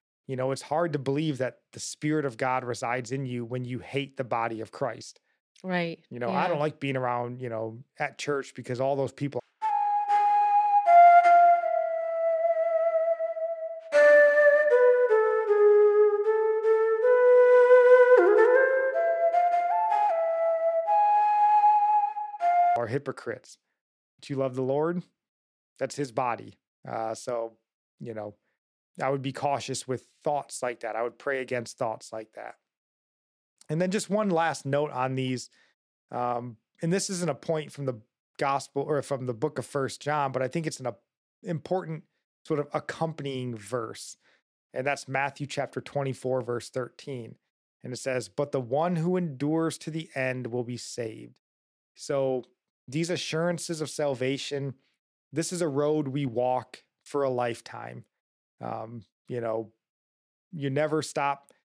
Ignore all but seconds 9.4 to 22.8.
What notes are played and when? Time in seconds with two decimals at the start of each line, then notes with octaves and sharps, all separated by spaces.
9.62 A5
9.69 G#5
10.08 G#5
10.86 F5
11.24 F5
11.62 E5
13.93 D5
14.70 B4
15.09 A4
15.47 G#4
16.24 A4
16.63 A4
17.02 B4
18.18 F4
18.27 G#4
18.36 A4
18.45 B4
18.55 C5
18.94 E5
19.32 F5
19.51 F5
19.71 A5
19.90 G#5
20.10 E5
20.86 G#5
22.41 F5